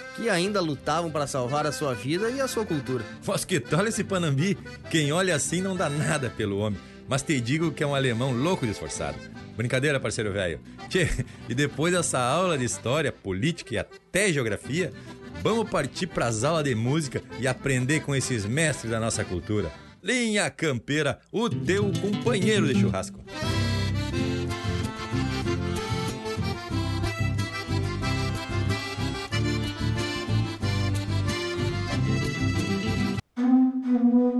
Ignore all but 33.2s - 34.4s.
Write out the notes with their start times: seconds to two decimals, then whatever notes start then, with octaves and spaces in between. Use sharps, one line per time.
33.37 B3
33.44 C4
33.84 B3
33.95 A#3
34.07 B3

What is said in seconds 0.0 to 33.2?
que ainda lutavam para salvar a sua vida e a sua cultura. Mas que tal esse Panambi? Quem olha assim não dá nada pelo homem, mas te digo que é um alemão louco de esforçado. Brincadeira, parceiro velho. Tchê, e depois dessa aula de história, política e até geografia, vamos partir pras aulas de música e aprender com esses mestres da nossa cultura. Linha Campeira, o teu companheiro de churrasco.